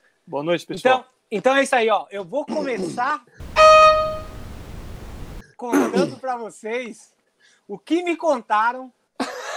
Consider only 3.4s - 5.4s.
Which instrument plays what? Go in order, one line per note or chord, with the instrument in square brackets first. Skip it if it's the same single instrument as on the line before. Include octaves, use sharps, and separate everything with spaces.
[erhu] D#5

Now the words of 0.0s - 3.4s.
Boa noite, pessoal. Então, então é isso aí, ó. Eu vou começar